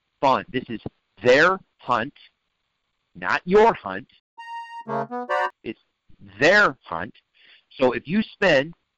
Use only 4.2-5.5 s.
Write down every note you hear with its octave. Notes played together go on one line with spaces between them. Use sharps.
A#5
C#3 A3 A#3
B3
F#4 C5 D5 A#5 B5